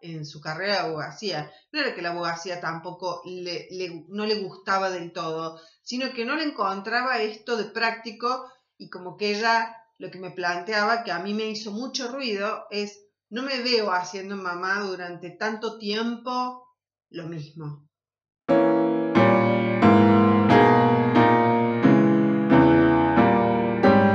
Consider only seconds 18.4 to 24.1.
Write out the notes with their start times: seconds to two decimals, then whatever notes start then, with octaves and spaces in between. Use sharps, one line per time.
18.48 E3 A#3 C#4
19.15 A#2 G3 C#4
19.82 G#2 E3 A#3
20.49 B2 A#3 D#4 G#4
21.15 A#2 A#3 D#4
21.83 C#3 E3 G#3
22.50 E2 C#3 E3
23.16 A#2 G3 A#3
23.83 G#2 G3 C#4 G4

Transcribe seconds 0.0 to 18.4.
en su carrera de abogacía. No era que la abogacía tampoco le, no le gustaba del todo, sino que no le encontraba esto de práctico y como que ella lo que me planteaba, que a mí me hizo mucho ruido, es no me veo haciendo mamá durante tanto tiempo lo mismo.